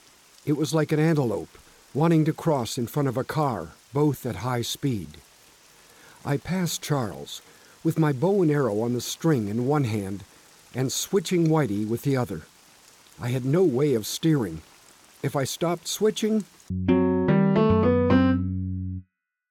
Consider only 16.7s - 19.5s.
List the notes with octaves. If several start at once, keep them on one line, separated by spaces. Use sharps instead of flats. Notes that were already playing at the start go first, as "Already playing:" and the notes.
Already playing: F#2
F#3 C4
D#3 G3
A3
F#2
B3
F#2 C4